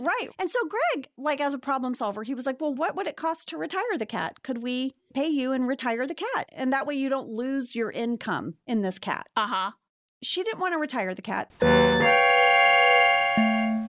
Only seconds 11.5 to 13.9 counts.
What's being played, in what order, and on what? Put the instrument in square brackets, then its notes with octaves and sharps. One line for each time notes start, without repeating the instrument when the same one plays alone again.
[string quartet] D#2 F#3 A6 [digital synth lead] B4
[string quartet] C#5 F5 G5
[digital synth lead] A3